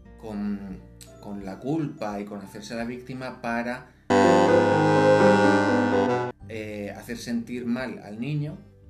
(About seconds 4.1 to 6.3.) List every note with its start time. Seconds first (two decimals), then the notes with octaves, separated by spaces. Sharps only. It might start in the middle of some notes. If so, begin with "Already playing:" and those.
Already playing: G2 B3
4.24 F3
4.48 G#2 B3
4.72 D#3
4.96 C4
5.20 G3
5.44 D4
5.68 B3
5.92 G2 B3
6.08 B2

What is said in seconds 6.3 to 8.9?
eh, hacer sentir mal al niño